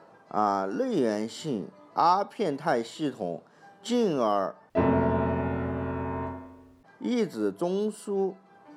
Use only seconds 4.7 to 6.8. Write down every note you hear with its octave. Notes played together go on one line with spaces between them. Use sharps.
F1 A#1 F#2 A3 E5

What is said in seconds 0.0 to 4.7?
啊内源性阿片肽系统，进而